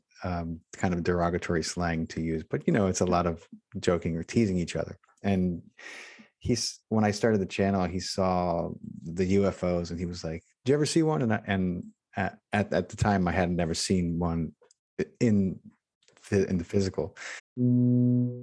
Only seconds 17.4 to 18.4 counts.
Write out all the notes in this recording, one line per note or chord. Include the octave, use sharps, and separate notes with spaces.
B2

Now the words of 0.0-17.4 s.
um, kind of derogatory slang to use, but you know, it's a lot of joking or teasing each other. And he's when I started the channel, he saw the UFOs and he was like, "Do you ever see one?" And I, and at, at the time, I had never seen one in the- in the physical.